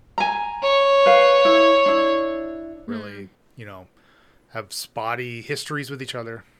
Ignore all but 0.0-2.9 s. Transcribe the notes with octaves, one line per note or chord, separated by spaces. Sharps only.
G#5 A#5
C#5
B4 F5
E4
D4 E4